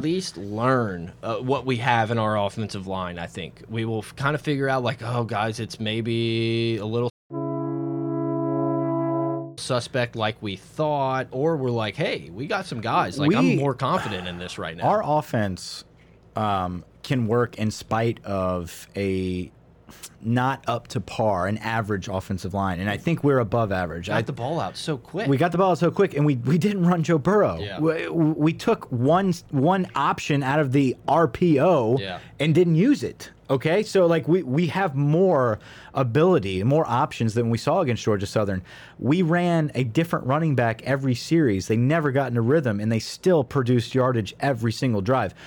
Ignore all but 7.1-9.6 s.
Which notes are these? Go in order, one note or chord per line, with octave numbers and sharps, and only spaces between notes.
C#3 E4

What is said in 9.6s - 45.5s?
suspect like we thought, or we're like, hey, we got some guys. Like I'm more confident in this right now. Our offense um, can work in spite of a not up to par, an average offensive line, and I think we're above average. got I, the ball out so quick. We got the ball out so quick, and we, we didn't run Joe Burrow. Yeah. We, we took one one option out of the RPO Yeah. and didn't use it. Okay, so like we we have more ability, more options than we saw against Georgia Southern. We ran a different running back every series. They never got into rhythm, and they still produced yardage every single drive.